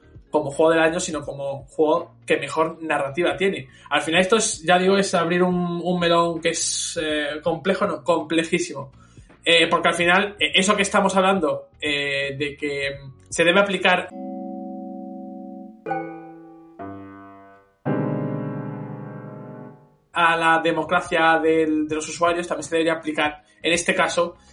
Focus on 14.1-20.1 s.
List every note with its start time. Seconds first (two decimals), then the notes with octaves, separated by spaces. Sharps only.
14.11 G3 A3 C4 E4 C#5 F#5
15.86 E3 A4 C5 G5
16.79 G2
17.85 B2 D3 D#3 G3 G#3 C4